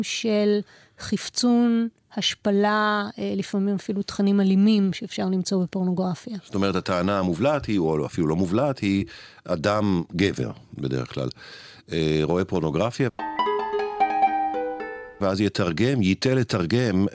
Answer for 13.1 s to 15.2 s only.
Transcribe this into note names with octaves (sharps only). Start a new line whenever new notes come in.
D#4 A5
B5
G#4
A5
G#4
G#5
D#4 G5
G#5
D#4 G5
B4
A4